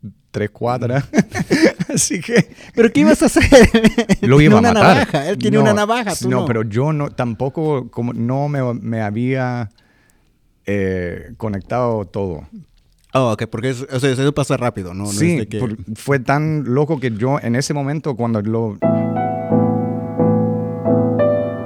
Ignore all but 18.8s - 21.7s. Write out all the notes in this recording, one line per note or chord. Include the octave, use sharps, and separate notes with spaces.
A2 E3 B3 E5
F#5
A2 E3 B3
A2 E3 B3
A2 E3 B3 E5
D5